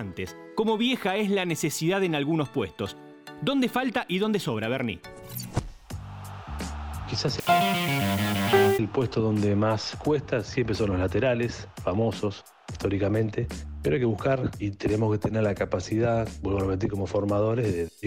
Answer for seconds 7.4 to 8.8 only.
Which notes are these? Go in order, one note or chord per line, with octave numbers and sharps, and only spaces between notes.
F3 F5
G3
F3
C#3
G2
G#2
G2
A#2
G#2 G4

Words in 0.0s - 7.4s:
antes, como vieja es la necesidad en algunos puestos. ¿Dónde falta y dónde sobra, Bernie? Quizás